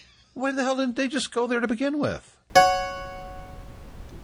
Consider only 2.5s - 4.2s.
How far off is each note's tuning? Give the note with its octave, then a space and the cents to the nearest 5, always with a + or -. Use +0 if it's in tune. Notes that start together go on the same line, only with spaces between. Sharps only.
C#5 +0 F#5 +0